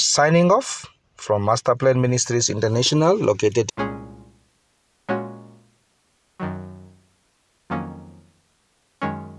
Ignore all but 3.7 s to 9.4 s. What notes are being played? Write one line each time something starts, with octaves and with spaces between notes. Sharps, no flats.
C2 A#2 G#3 C#4 G#4
A#2 G#3 C#4 F#4 C#5
F#2 D#3 F#3
F2 D#3 F#3 A#3 C#4
F#2 D#3 G#3 C#4